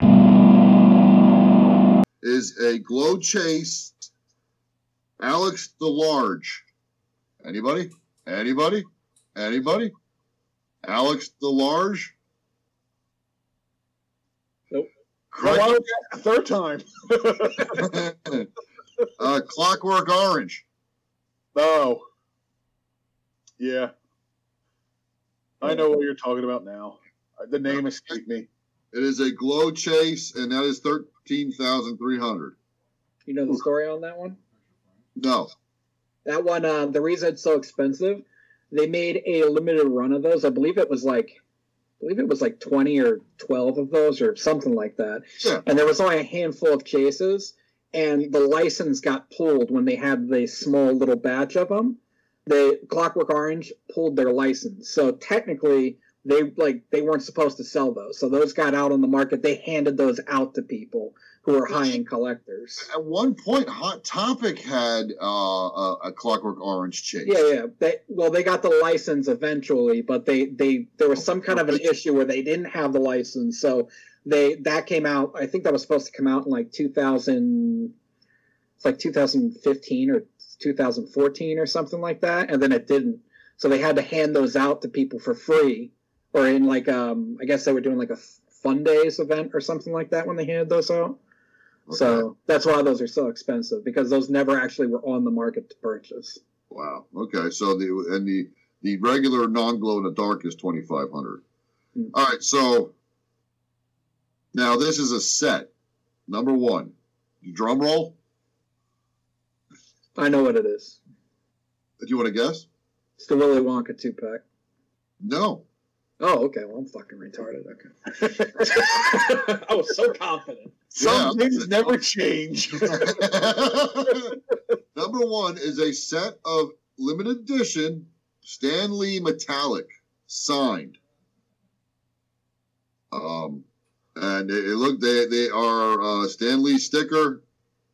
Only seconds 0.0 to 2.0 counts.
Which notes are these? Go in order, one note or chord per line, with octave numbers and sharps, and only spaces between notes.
B2 G3 A3 B3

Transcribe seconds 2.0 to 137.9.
is a glow chase. Alex DeLarge. Anybody? Anybody? Anybody? Alex DeLarge. Nope. Well, why would you ask a third time? uh, Clockwork Orange. Oh. Yeah. I know what you're talking about now. The name escaped me. It is a glow chase, and that is thirteen thousand three hundred. You know the story on that one? No. That one, uh, the reason it's so expensive, they made a limited run of those. I believe it was like, I believe it was like twenty or twelve of those or something like that. Yeah. And there was only a handful of chases, and the license got pulled when they had the small little batch of them. The Clockwork Orange pulled their license, so technically they like they weren't supposed to sell those. So those got out on the market. They handed those out to people who were high end collectors. At one point, Hot Topic had uh, a, a Clockwork Orange chase. Yeah, yeah. They, well, they got the license eventually, but they, they there was some kind of an issue where they didn't have the license, so they that came out. I think that was supposed to come out in like 2000, it's like 2015 or 2014 or something like that, and then it didn't. So they had to hand those out to people for free, or in like um, I guess they were doing like a fun days event or something like that when they handed those out. So that's why those are so expensive because those never actually were on the market to purchase. Wow. Okay. So the and the the regular non glow in the dark is twenty five hundred. Mm. All right. So now this is a set. Number one. Drum roll. I know what it is. Do you want to guess? It's the Willy Wonka two pack. No. Oh, okay. Well, I'm fucking retarded. Okay. I was so confident. Some Yeah. things never change. Number one is a set of limited edition Stan Lee metallic signed. Um, and it, it look they they are uh, Stan Lee sticker